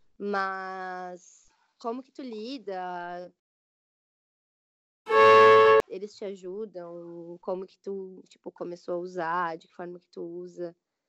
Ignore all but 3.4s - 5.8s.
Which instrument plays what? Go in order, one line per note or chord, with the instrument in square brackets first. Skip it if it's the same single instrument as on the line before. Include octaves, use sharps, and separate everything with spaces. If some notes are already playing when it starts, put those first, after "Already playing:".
[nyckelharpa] A4 C#5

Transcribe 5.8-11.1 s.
Eles te ajudam? Como que tu tipo começou a usar? De que forma que tu usa?